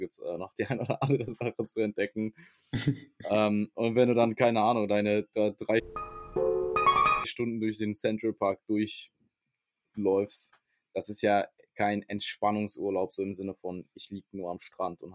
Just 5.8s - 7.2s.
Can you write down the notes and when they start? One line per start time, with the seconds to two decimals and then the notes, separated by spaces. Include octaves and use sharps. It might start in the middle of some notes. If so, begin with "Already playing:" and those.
Already playing: F4 A4
5.96 D#6
6.36 F#4 A4 C5
6.76 D#6
6.86 C#6
6.96 D6
7.06 D#6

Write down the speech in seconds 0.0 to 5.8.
gibt es äh, noch die eine oder andere Sache zu entdecken. ähm, und wenn du dann, keine Ahnung, deine drei